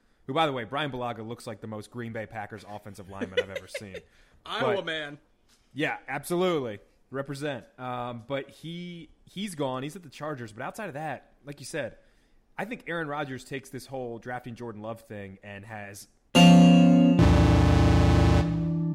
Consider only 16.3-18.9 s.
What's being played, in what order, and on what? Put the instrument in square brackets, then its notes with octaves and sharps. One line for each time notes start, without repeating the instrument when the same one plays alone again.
[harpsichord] F3 [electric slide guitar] B3 C#4
[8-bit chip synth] C2 F2 A#2 [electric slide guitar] E3 D4